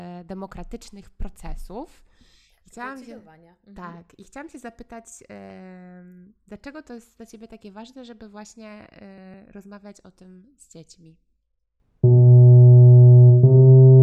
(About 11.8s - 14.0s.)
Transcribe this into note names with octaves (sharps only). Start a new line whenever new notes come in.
B2
C3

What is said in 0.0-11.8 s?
demokratycznych procesów. Chciałam się. Mhm. tak, i chciałam się zapytać, em, dlaczego to jest dla Ciebie takie ważne, żeby właśnie e, rozmawiać o tym z dziećmi?